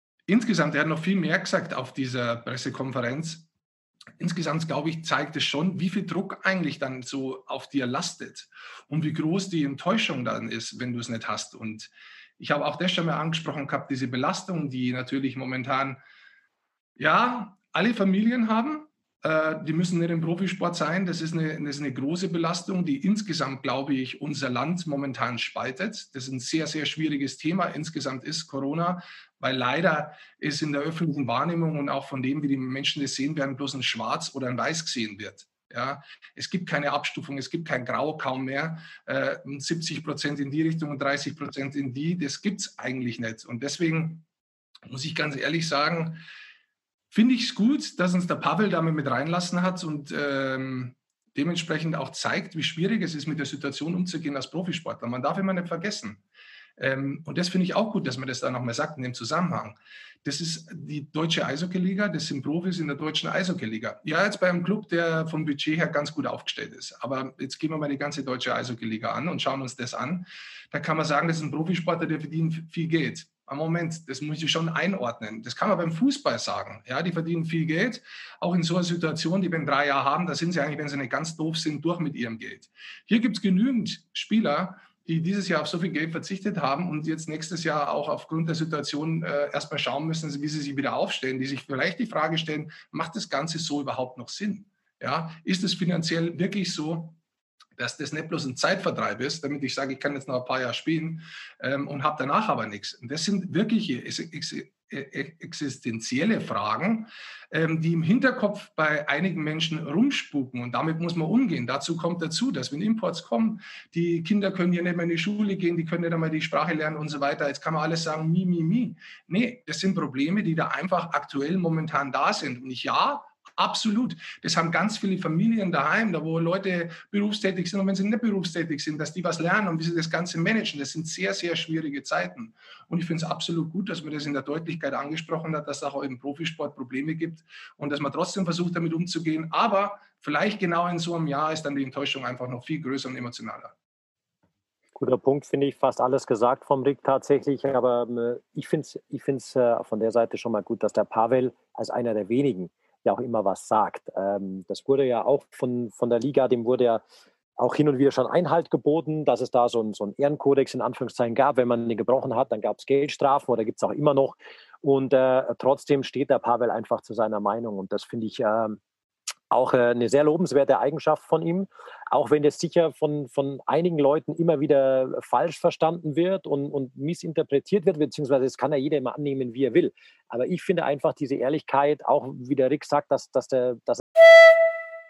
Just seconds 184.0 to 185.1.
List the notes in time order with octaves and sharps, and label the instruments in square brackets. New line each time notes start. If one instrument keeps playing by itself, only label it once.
[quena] E5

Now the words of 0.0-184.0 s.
insgesamt, er hat noch viel mehr gesagt auf dieser Pressekonferenz. Insgesamt, glaube ich, zeigt es schon, wie viel Druck eigentlich dann so auf dir lastet und wie groß die Enttäuschung dann ist, wenn du es nicht hast. Und ich habe auch das schon mal angesprochen gehabt, diese Belastung, die natürlich momentan, ja, alle Familien haben, die müssen nicht im Profisport sein. Das ist, eine, das ist eine große Belastung, die insgesamt, glaube ich, unser Land momentan spaltet. Das ist ein sehr, sehr schwieriges Thema. Insgesamt ist Corona, weil leider ist in der öffentlichen Wahrnehmung und auch von dem, wie die Menschen das sehen werden, bloß ein Schwarz oder ein Weiß gesehen wird. Ja, es gibt keine Abstufung, es gibt kein Grau kaum mehr. Äh, 70 Prozent in die Richtung und 30 Prozent in die, das gibt es eigentlich nicht. Und deswegen muss ich ganz ehrlich sagen, finde ich es gut, dass uns der Pavel damit mit reinlassen hat und ähm, dementsprechend auch zeigt, wie schwierig es ist, mit der Situation umzugehen als Profisportler. Man darf immer nicht vergessen. Ähm, und das finde ich auch gut, dass man das da nochmal sagt in dem Zusammenhang. Das ist die deutsche Eishockey-Liga, das sind Profis in der deutschen Eishockey-Liga. Ja, jetzt bei einem Club, der vom Budget her ganz gut aufgestellt ist. Aber jetzt gehen wir mal die ganze deutsche Eishockey-Liga an und schauen uns das an. Da kann man sagen, das ist ein Profisportler, der verdient viel Geld. Moment, das muss ich schon einordnen. Das kann man beim Fußball sagen. Ja, die verdienen viel Geld. Auch in so einer Situation, die wir in drei Jahren haben, da sind sie eigentlich, wenn sie nicht ganz doof sind, durch mit ihrem Geld. Hier gibt es genügend Spieler, die dieses Jahr auf so viel Geld verzichtet haben und jetzt nächstes Jahr auch aufgrund der Situation äh, erstmal schauen müssen, wie sie sich wieder aufstellen, die sich vielleicht die Frage stellen, macht das Ganze so überhaupt noch Sinn? Ja, ist es finanziell wirklich so dass das nicht bloß ein Zeitvertreib ist, damit ich sage, ich kann jetzt noch ein paar Jahre spielen ähm, und habe danach aber nichts. Und das sind wirkliche existenzielle Fragen, ähm, die im Hinterkopf bei einigen Menschen rumspuken und damit muss man umgehen. Dazu kommt dazu, dass wenn Imports kommen, die Kinder können hier nicht mehr in die Schule gehen, die können nicht einmal die Sprache lernen und so weiter. Jetzt kann man alles sagen, mi, mi, mi. Nee, das sind Probleme, die da einfach aktuell momentan da sind. Und ich ja, Absolut. Das haben ganz viele Familien daheim, da wo Leute berufstätig sind und wenn sie nicht berufstätig sind, dass die was lernen und wie sie das Ganze managen. Das sind sehr, sehr schwierige Zeiten. Und ich finde es absolut gut, dass man das in der Deutlichkeit angesprochen hat, dass es auch im Profisport Probleme gibt und dass man trotzdem versucht, damit umzugehen. Aber vielleicht genau in so einem Jahr ist dann die Enttäuschung einfach noch viel größer und emotionaler. Guter Punkt, finde ich, fast alles gesagt vom Rick tatsächlich. Aber ich finde es ich find's, äh, von der Seite schon mal gut, dass der Pavel als einer der wenigen ja auch immer was sagt. Ähm, das wurde ja auch von, von der Liga, dem wurde ja auch hin und wieder schon Einhalt geboten, dass es da so ein, so Ehrenkodex in Anführungszeichen gab. Wenn man den gebrochen hat, dann gab es Geldstrafen oder gibt es auch immer noch. Und äh, trotzdem steht der Pavel einfach zu seiner Meinung. Und das finde ich äh, auch äh, eine sehr lobenswerte Eigenschaft von ihm, auch wenn das sicher von, von einigen Leuten immer wieder falsch verstanden wird und, und missinterpretiert wird, beziehungsweise das kann ja jeder immer annehmen, wie er will. Aber ich finde einfach diese Ehrlichkeit, auch wie der Rick sagt, dass, dass, der, dass